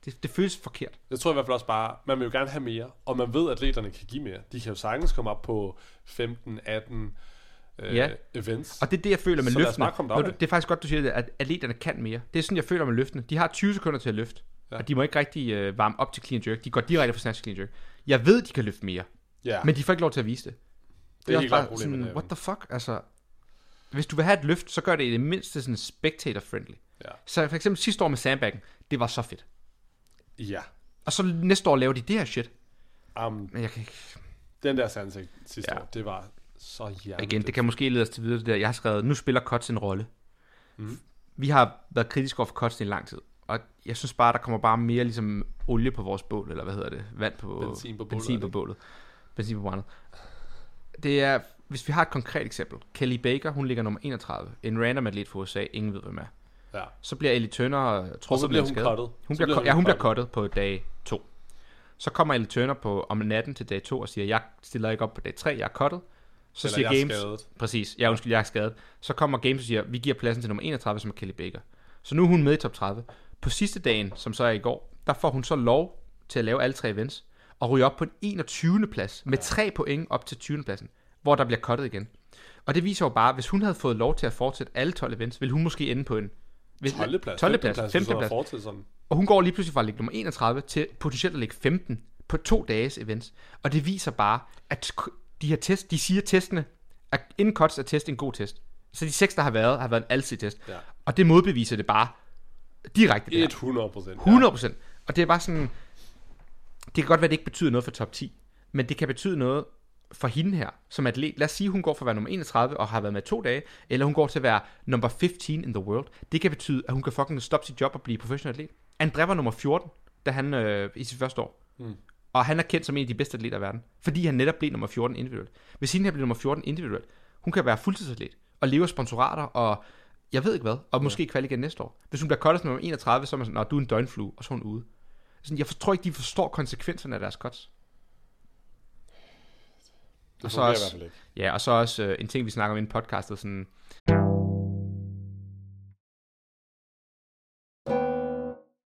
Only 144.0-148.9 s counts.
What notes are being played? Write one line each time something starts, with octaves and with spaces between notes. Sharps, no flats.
G2 E3
D#2 D#3 B3 G5